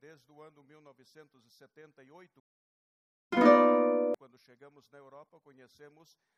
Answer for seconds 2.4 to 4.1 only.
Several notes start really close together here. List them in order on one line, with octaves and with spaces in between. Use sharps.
F4 B3 D#4 D5